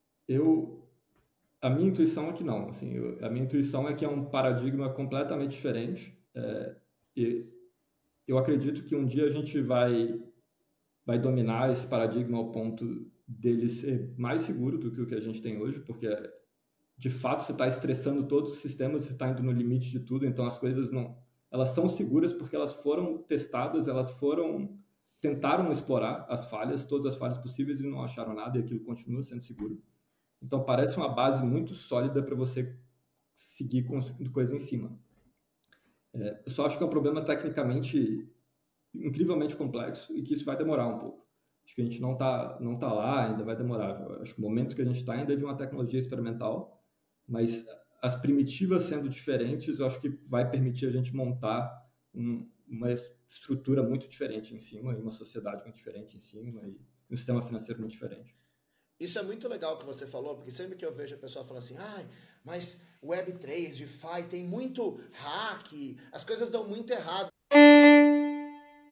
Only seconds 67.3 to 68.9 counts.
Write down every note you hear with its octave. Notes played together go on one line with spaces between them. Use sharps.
D4